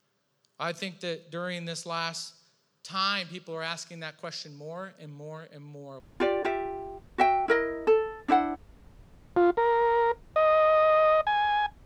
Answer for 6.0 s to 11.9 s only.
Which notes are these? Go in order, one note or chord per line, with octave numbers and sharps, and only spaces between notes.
F4 G4 D5
F4 G4 E5
F#4 E5 G5
E4 A#4 D#5
A4
D4 E4 C5 F#5
F4
A#4
D#5
G#5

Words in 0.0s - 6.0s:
I think that during this last time, people are asking that question more and more and more.